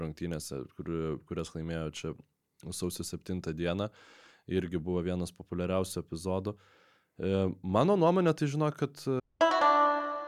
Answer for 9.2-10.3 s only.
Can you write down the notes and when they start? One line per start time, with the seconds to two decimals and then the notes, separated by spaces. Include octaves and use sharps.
9.41 E4
9.51 F#4
9.61 D4